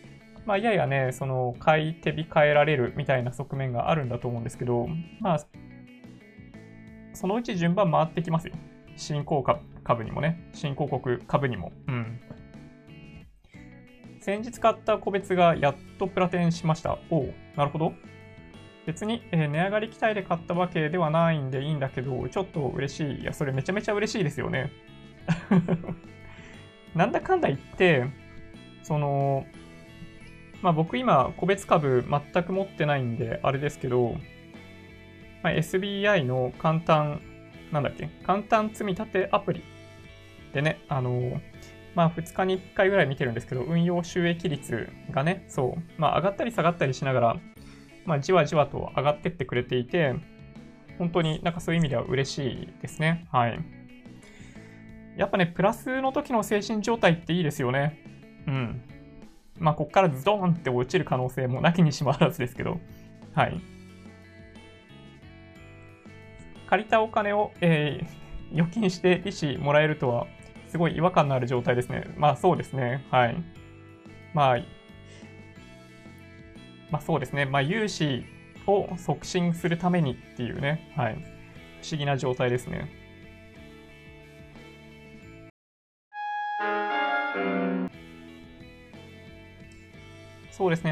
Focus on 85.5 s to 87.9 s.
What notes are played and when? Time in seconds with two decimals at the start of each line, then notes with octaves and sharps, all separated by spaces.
86.13 G#5
86.59 A2 G#3
86.89 C#4 D4 F5
87.34 G2 F#3 C4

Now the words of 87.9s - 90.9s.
そうですね。